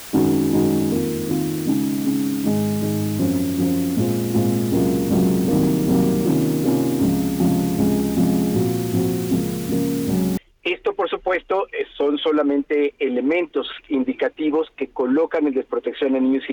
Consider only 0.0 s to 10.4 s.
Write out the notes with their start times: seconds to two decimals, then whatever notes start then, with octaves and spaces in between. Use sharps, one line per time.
0.13 F#2 D#3 G#3 D#4 F#4
0.52 F#2 D#3 G#3 D#4 F#4
0.90 F2 D#3 A#3 F4
1.28 F2 D#3 A#3 F4
1.66 C#3 G#3 D#4
2.04 C#3 G#3 D#4
2.43 G#2 D#3 G#3
2.81 G#2 D#3 G#3
3.19 F#2 F3 C4
3.58 F#2 F3 C4
3.96 A#2 G#3 C4 F4
4.33 A#2 G#3 C4 F4
4.72 C#2 C3 F#3 A#3 F4
5.10 C#2 C3 F#3 A#3 F4
5.48 C2 C3 D#3 F#3 A#3
5.87 C2 C3 D#3 F#3 A#3
6.25 C3 D#3 A#3 C#4 F4
6.63 C3 D#3 A#3 C#4 F4
7.01 C#2 C3 F3
7.40 C#2 C3 F3
7.78 C#2 C3 F3 G#3
8.17 C#2 C3 F3 G#3
8.54 A#2 F3 C4 F#4
8.93 A#2 F3 C4 F#4
9.30 C#2 C#3 F3 A#3
9.69 C#2 C#3 F3 A#3
10.07 C#2 C3 F#3 C#4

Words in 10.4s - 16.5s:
Esto, por supuesto, eh, son solamente elementos indicativos que colocan en desprotección a niños y